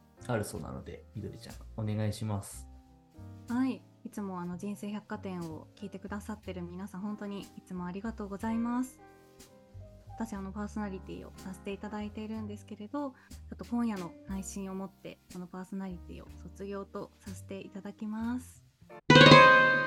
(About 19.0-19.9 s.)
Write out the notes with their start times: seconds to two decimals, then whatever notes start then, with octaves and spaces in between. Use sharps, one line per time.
19.10 B4
19.15 C5
19.21 C#5
19.26 D#5
19.31 C5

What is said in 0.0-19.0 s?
あるそうなので、みどりちゃん、お願いします。はい。いつもあの人生百貨店を聞いてくださってる皆さん、本当にいつもありがとうございます。私あのパーソナリティをさせていただいているんですけれどちょっと今夜の配信をもってこのパーソナリティを卒業とさせていただきます